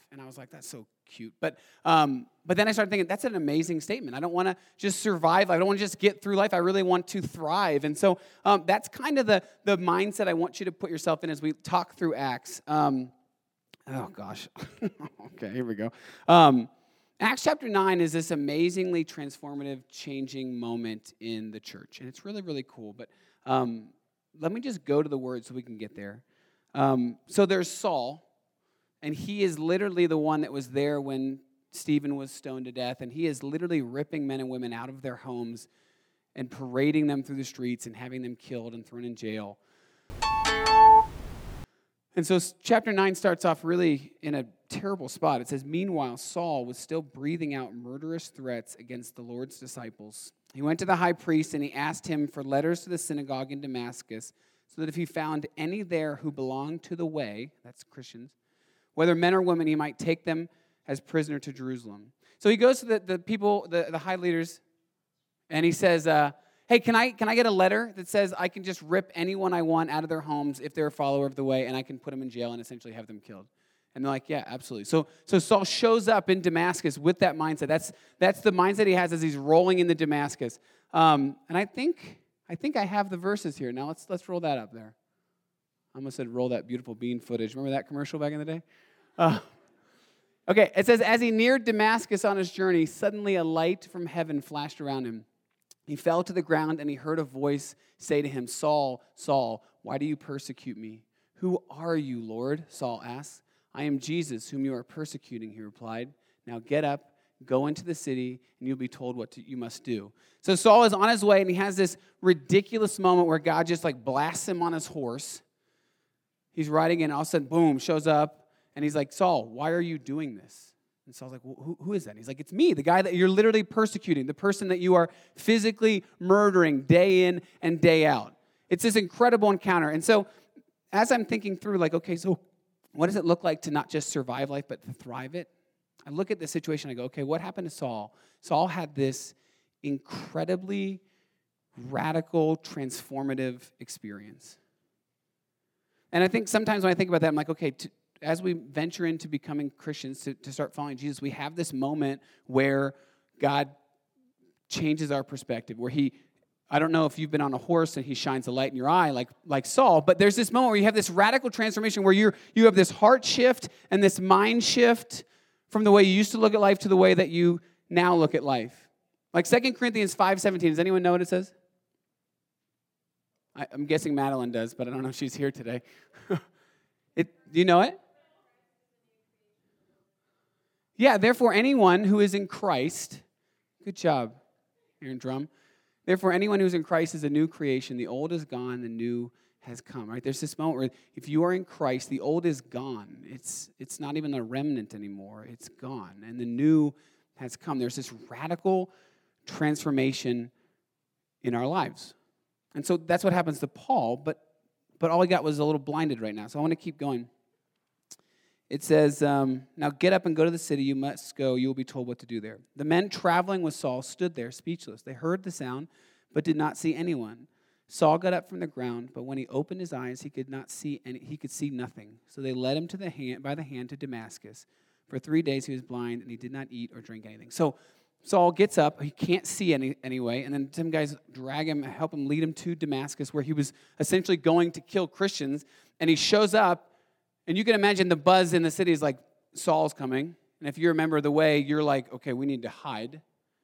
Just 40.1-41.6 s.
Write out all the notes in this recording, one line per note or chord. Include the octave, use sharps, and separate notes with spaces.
A5 C#6
A3 C#4 A4
A5 C#6